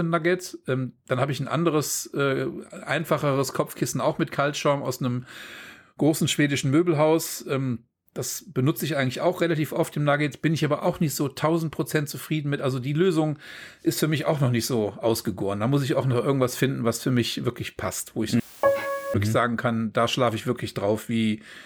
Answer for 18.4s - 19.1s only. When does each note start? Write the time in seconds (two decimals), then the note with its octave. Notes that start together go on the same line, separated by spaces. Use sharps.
18.63 C#5